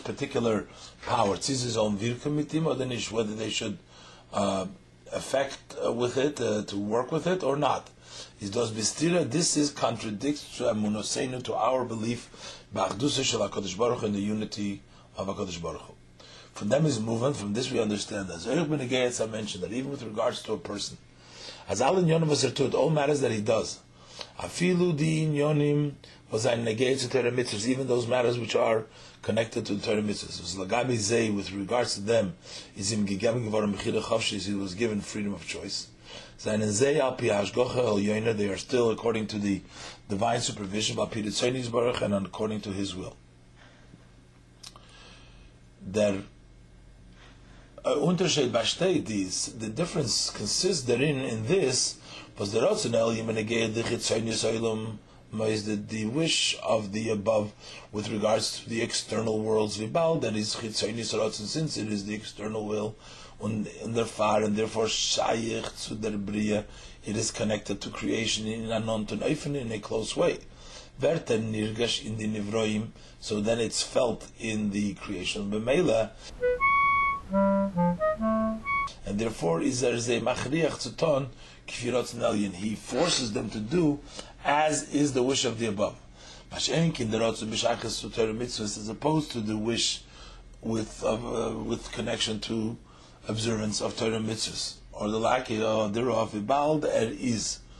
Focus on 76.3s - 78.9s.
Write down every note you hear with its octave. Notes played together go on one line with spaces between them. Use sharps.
B4
C#6
G3
F3
D#5
A3
C#6